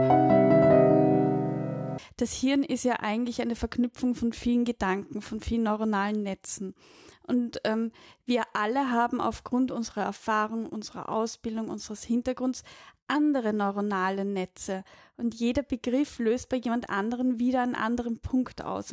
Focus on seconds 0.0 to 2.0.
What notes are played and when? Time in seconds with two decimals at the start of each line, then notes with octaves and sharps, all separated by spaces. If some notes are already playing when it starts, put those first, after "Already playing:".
Already playing: C3 E5
0.10 D#4 F#5
0.30 G3 E5
0.50 D#3 E5
0.62 E5
0.70 C3 D#5
0.90 D#4
1.10 G3